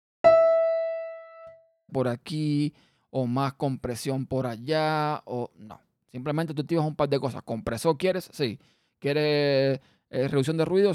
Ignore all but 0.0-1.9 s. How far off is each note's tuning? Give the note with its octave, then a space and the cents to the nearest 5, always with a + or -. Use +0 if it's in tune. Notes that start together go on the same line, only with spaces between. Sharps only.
E5 -10